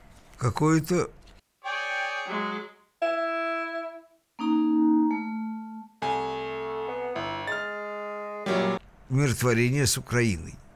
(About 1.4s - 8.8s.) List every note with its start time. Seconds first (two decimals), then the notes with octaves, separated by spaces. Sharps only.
1.64 G#4 C#5 D5 G5
2.26 F#3 G#3
3.02 E4
4.39 A#3 C#4 D#4 A#5
5.11 A3
6.02 C2 A3 G#5
6.88 B3
7.16 G1 E4
7.47 G#3 F6 A6
8.46 F#2 A#2 F#3 G3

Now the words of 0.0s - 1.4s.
какое-то